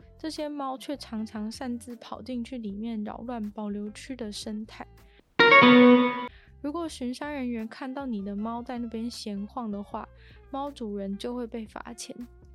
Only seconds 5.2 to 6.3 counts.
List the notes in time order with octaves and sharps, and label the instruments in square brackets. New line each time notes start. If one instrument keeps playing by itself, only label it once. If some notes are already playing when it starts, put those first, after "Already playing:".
[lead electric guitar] A#4
C#5
B3